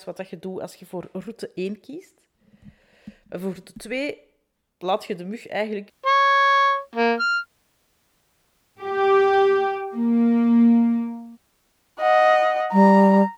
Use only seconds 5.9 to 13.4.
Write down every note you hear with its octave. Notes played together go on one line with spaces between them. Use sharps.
C#5
A#3
F6
G4
A#3
D#5 F#5
G3 A#5